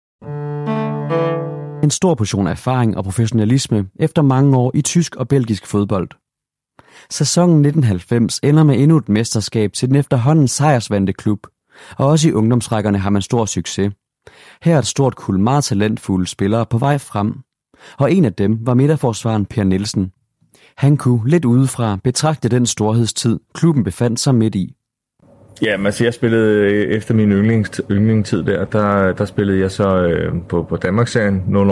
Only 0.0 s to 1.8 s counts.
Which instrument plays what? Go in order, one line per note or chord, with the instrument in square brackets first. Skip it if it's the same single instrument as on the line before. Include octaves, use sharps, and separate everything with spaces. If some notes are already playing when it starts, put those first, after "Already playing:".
[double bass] D3
[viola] A3
E3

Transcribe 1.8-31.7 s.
en stor portion erfaring og professionalisme efter mange år i tysk og belgisk fodbold. Sæsonen 1990 ender med endnu et mesterskab til den efterhånden sejrsvandte klub, og også i ungdomsrækkerne har man stor succes. Her er et stort kul meget talentfulde spillere på vej frem, og en af dem var midterforsvaren Per Nielsen. Han kunne lidt udefra betragte den storhedstid, klubben befandt sig midt i. Ja, men altså jeg spillede øh, efter min yndlings, yndlingstid der, der, der spillede jeg så øh, på, på Danmarksserien nogle